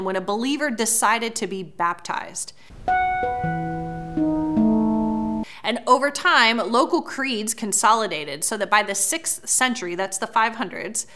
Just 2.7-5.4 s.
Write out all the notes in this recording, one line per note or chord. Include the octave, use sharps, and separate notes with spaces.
F#5
B4
E3
D#4
A3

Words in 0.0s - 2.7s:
when a believer decided to be baptized.